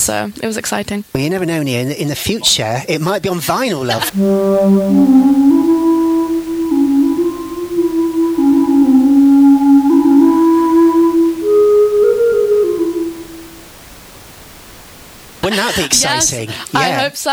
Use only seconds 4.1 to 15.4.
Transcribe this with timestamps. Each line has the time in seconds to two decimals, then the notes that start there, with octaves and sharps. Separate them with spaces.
4.14 G3
4.89 C#4
5.05 C4
5.20 C#4
5.36 C#4
5.51 E4
5.65 E4
6.57 E4
6.71 C#4
6.87 C#4
7.02 E4
7.17 F4
7.77 E4
8.38 C#4
8.53 E4
8.68 C#4
8.85 C4
9.00 C#4
9.90 E4
10.05 C#4
10.20 E4
11.42 G#4
12.03 A#4
12.18 A#4
12.33 G#4
12.48 G#4
12.64 F4
12.78 E4